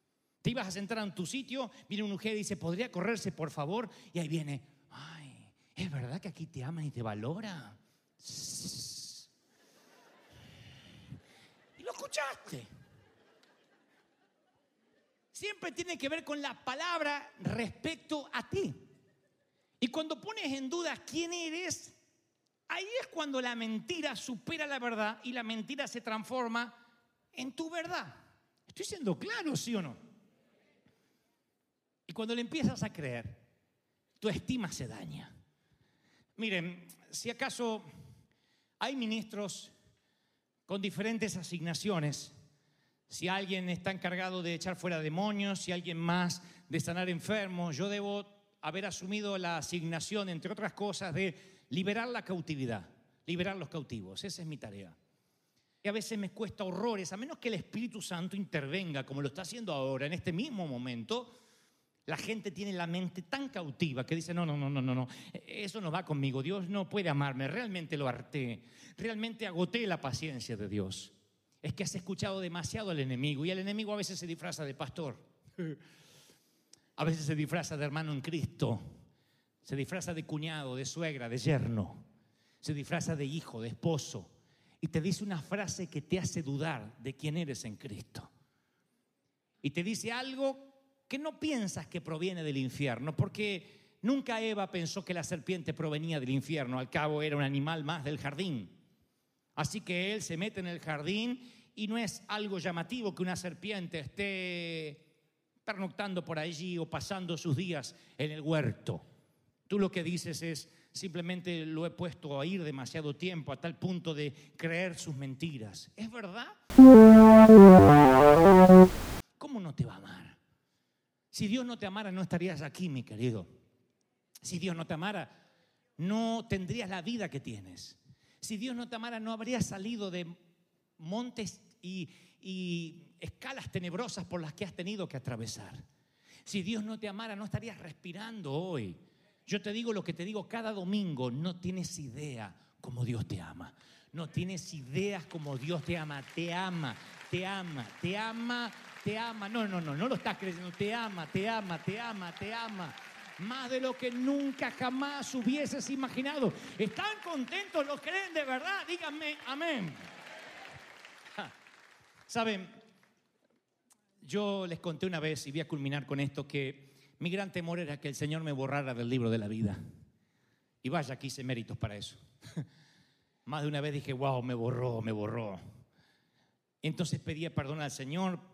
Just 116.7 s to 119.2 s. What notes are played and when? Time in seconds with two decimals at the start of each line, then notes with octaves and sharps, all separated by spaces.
116.78 C4
116.94 A3
117.49 A3
117.57 G3
117.68 F#3
117.79 G2
117.89 D3
118.05 C3
118.20 D3
118.36 E3
118.45 G3
118.52 F#3
118.69 F#3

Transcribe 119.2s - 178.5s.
¿Cómo no te va a amar? Si Dios no te amara, no estarías aquí, mi querido. Si Dios no te amara, no tendrías la vida que tienes. Si Dios no te amara, no habrías salido de montes y, y escalas tenebrosas por las que has tenido que atravesar. Si Dios no te amara, no estarías respirando hoy. Yo te digo lo que te digo cada domingo, no tienes idea como Dios te ama. No tienes ideas como Dios te ama. Te ama, te ama, te ama, te ama. No, no, no, no lo estás creyendo. Te ama, te ama, te ama, te ama. Más de lo que nunca jamás hubieses imaginado. ¿Están contentos? ¿Lo creen de verdad? Díganme amén. Saben, yo les conté una vez, y voy a culminar con esto, que mi gran temor era que el Señor me borrara del libro de la vida. Y vaya, que hice méritos para eso. Más de una vez dije, wow, me borró, me borró. Entonces pedía perdón al Señor